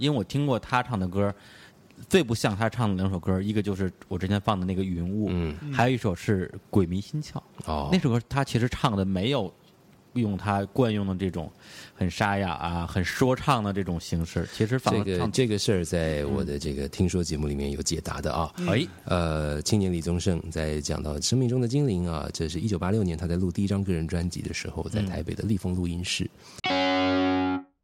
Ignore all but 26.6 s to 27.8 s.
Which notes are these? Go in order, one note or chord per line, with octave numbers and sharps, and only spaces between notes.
C#4 F#4